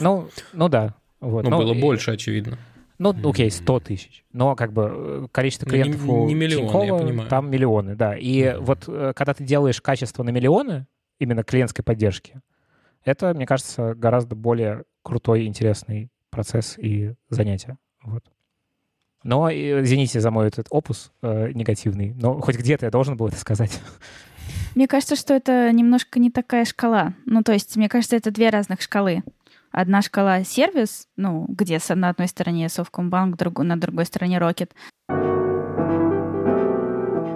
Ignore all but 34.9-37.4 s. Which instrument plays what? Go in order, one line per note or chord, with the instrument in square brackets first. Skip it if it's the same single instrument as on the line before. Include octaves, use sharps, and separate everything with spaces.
[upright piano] G1 F#2 D#3 F#3 A3 [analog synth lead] F#4
[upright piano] G1 G2 E3
[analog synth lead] E4
E4
G4
G4
[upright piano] B1 B2 F#3 A3 C4 [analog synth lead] G4
[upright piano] E3 A3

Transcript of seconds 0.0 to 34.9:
Ну, ну да. Вот. Ну, ну, было и... больше, очевидно. Ну, окей, 100 тысяч. Но как бы э, количество ну, клиентов не, у не миллионы, Тинькова, я понимаю. там миллионы, да. И mm вот когда ты делаешь качество на миллионы, именно клиентской поддержки, это, мне кажется, гораздо более крутой, интересный процесс и занятие. Вот. Но, извините за мой этот опус э, негативный, но хоть где-то я должен был это сказать. Мне кажется, что это немножко не такая шкала. Ну, то есть, мне кажется, это две разных шкалы. Одна шкала сервис, ну, где на одной стороне Совкомбанк, друг, на другой стороне Рокет,